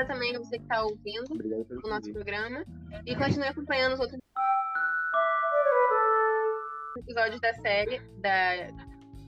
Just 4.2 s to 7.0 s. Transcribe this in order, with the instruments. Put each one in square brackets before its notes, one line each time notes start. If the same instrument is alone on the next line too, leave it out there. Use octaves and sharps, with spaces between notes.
[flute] G5 [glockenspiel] E6
[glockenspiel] F#6
[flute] E5 [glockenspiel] D6
[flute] D5
C#5
B4
[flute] A4 [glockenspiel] E6